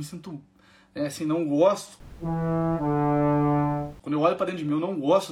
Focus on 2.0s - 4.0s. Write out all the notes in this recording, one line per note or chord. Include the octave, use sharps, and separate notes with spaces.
E3
D3